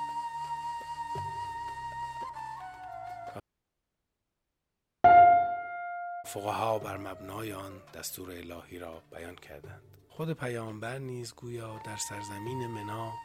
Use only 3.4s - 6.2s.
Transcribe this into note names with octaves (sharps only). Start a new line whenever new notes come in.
F5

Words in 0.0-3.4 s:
و